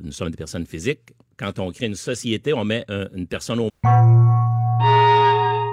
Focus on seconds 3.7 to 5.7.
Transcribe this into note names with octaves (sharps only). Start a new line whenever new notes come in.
A#2 F#5 C#6
G#4 A#5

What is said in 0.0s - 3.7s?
Nous sommes des personnes physiques quand on crée une société, on met une personne au